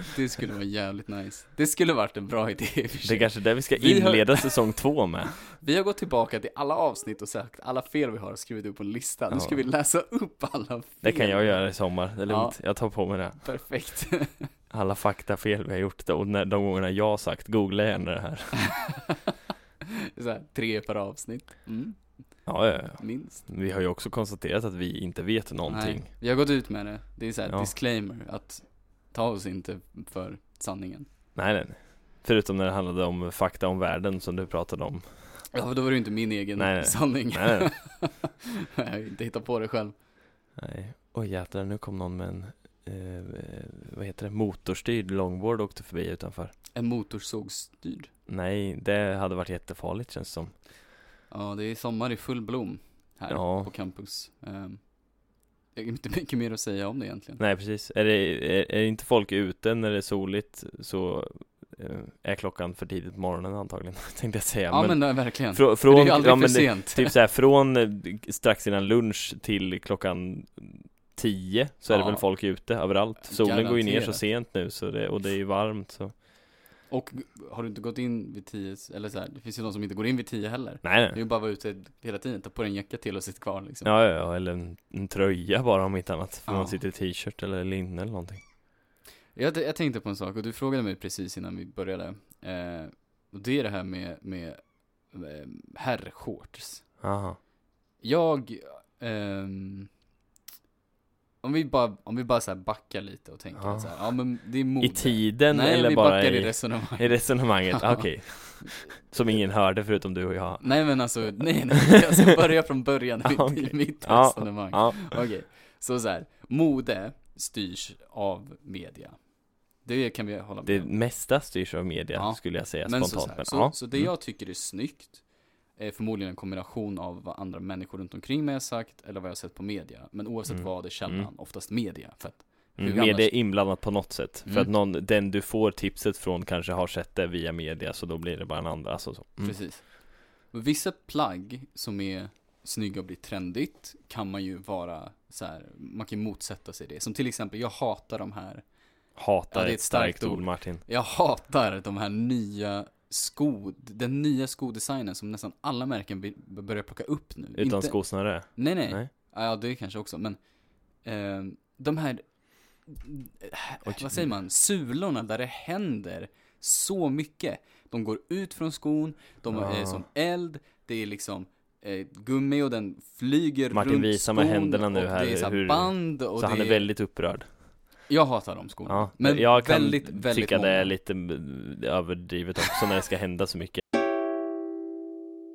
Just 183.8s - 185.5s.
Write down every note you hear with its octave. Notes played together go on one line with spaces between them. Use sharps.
E4 G4 C#5